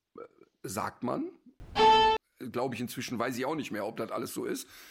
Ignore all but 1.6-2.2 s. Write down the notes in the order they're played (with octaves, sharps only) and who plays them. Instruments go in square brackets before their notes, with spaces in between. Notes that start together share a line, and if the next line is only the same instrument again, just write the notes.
[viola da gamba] A4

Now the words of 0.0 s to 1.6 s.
äh, sagt man,